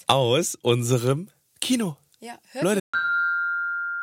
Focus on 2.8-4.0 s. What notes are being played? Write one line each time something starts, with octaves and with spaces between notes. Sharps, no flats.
F6 G6